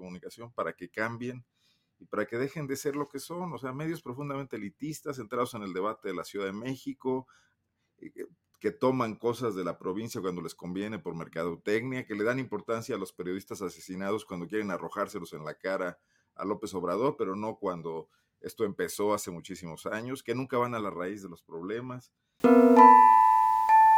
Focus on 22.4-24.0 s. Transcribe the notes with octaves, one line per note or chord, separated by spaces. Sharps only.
B3 C4 A#4 B4
A5 B5
A5